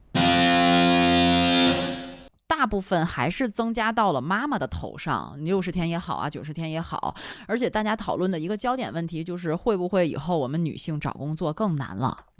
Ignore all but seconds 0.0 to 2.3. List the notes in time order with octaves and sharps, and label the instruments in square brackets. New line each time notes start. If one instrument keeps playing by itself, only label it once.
[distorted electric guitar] C4 F4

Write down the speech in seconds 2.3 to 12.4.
大部分还是增加到了妈妈的头上，六十天也好啊，九十天也好。而且大家讨论的一个焦点问题就是，会不会以后我们女性找工作更难了？